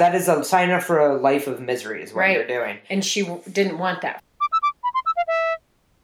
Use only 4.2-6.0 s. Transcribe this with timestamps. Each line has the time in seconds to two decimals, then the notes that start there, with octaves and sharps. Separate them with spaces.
4.41 D6
4.52 E6
4.63 D6
4.83 B5
4.94 C6
5.06 E6
5.17 F5
5.28 E5